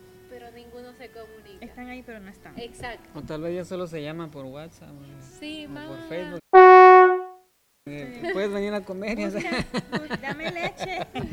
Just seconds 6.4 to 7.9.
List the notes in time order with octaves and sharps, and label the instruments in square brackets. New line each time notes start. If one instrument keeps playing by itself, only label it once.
[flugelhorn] F#4